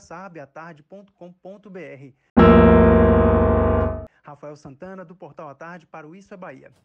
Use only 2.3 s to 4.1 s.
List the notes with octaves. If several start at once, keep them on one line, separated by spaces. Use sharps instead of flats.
G1 D2 F3 A#3 E6